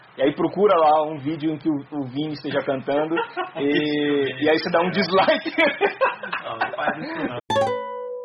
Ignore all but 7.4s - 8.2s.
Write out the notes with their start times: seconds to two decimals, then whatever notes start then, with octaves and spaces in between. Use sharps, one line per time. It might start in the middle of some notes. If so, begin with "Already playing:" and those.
7.50 A5
7.56 C#5
7.61 G5
7.67 B4